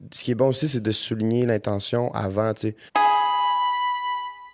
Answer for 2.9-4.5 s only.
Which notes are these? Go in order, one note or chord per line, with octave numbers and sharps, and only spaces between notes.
G#4 B5